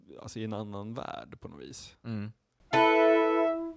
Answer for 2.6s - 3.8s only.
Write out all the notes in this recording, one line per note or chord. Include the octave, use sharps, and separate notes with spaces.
E4 A4 B4 E5